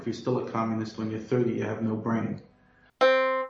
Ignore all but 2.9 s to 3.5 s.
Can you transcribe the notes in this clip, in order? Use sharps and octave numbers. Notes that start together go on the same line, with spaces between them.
C4